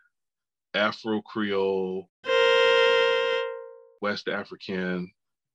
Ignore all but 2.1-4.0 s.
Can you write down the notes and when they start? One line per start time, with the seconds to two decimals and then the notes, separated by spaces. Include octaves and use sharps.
2.26 A#4 C5